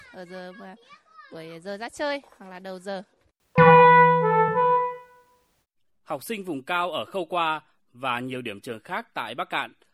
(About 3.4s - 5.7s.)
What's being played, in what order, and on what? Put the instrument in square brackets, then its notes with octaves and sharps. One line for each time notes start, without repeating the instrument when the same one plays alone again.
[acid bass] E3 [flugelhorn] B4
[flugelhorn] A4
B4